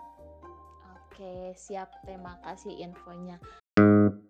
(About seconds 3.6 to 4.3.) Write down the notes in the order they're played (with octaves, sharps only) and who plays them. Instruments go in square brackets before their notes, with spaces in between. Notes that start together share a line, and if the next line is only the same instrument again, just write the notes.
[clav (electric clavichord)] G#2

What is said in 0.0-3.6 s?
Oke, siap. Terima kasih infonya.